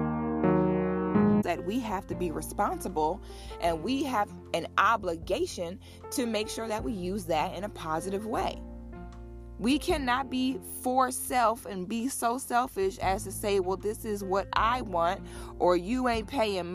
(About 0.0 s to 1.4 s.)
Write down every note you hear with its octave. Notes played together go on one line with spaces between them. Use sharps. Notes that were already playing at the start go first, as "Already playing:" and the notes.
Already playing: D#2 D#3 A#3
D#2 D#3 F#3
A#1 G#2 D#3 G#3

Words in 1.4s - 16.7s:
that we have to be responsible and we have an obligation to make sure that we use that in a positive way. We cannot be for self and be so selfish as to say, well, this is what I want, or you ain't paying